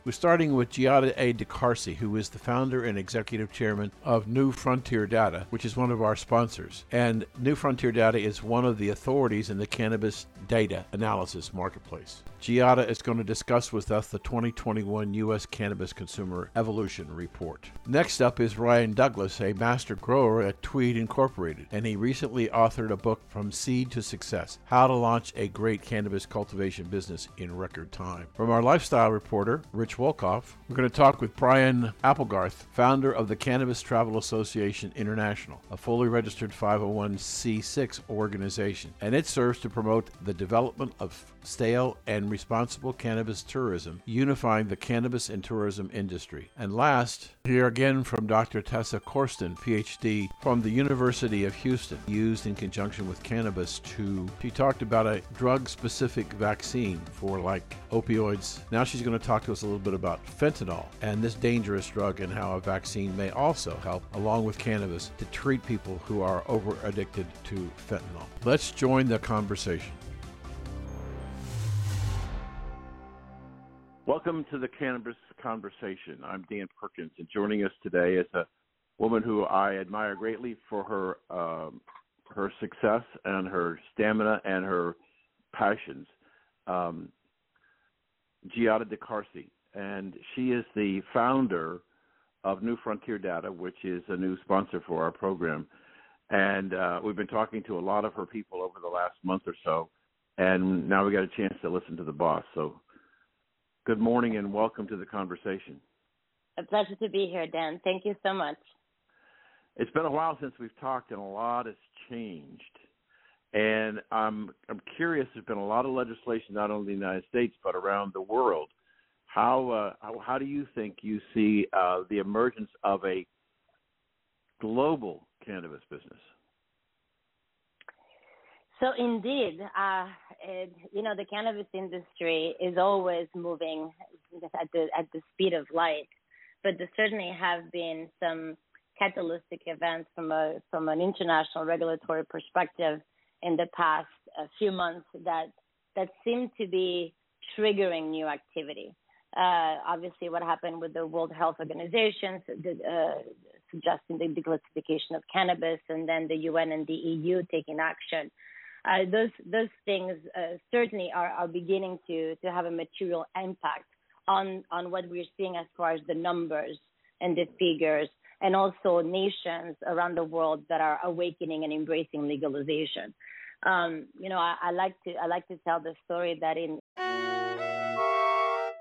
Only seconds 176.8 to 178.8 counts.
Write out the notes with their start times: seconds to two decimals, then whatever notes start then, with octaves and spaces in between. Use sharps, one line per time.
176.99 A#2 F#4 F#5
177.59 E5
177.96 G4 A#4 F5 C#6